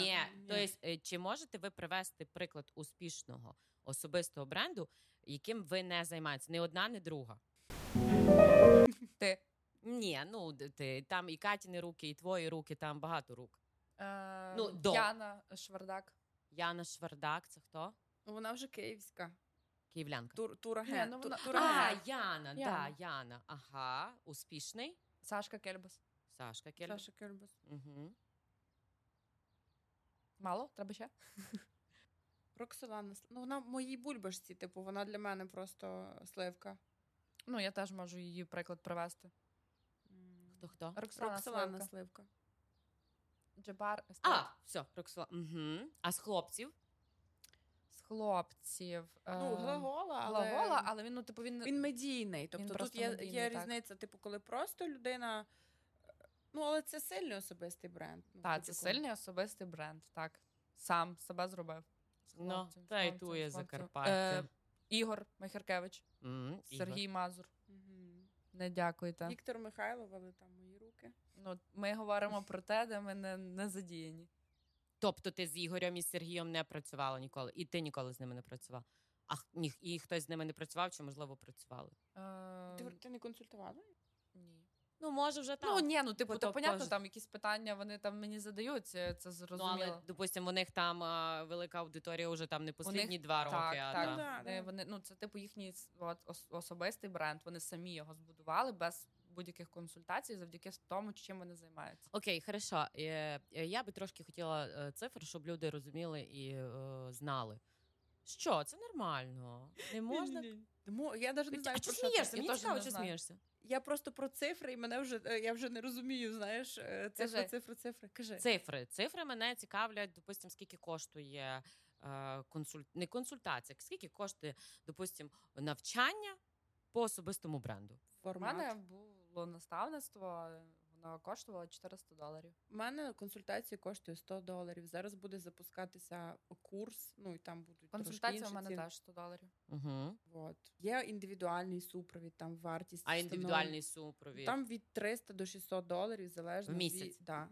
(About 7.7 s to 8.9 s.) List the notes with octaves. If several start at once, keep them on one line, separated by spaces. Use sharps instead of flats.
B2
E2
F#3 D5
D#5
C#3 C5 D5
A#2 A#4 C5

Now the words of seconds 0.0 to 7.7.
ні. Тобто, е, чи можете ви привести приклад успішного особистого бренду, яким ви не займаєтесь? Ні одна, ні друга.